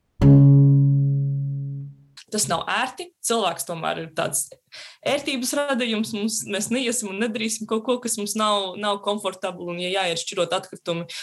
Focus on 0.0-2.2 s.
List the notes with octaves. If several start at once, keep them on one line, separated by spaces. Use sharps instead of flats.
C#3 G#3